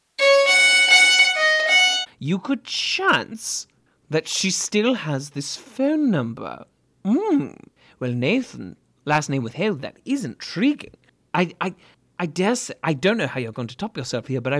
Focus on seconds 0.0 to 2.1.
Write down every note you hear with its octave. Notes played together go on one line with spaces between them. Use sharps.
C#5
F#5
F#5
D#5
F#5